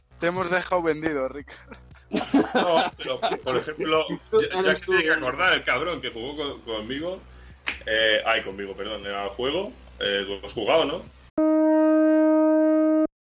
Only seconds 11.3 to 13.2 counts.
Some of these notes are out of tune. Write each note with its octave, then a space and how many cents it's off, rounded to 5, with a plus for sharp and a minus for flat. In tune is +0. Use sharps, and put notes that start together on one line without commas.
D#4 +5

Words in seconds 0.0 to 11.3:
Te hemos dejado vendido, Rick. No, pero, por ejemplo, ya, se tiene que acordar el cabrón que jugó con- conmigo. Eh, ay, conmigo, perdón, al juego. Eh, lo has jugado, ¿no?